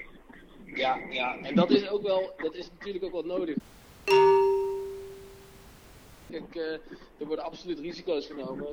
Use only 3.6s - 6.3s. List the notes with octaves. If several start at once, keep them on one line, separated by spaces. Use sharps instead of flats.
G4 A#5